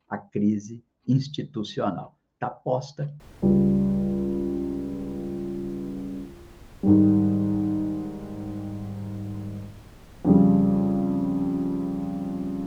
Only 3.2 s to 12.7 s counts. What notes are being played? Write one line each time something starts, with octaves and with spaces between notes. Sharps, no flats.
C#2 C#3 G3
G#2 D#3 G3
F2 C#3 G3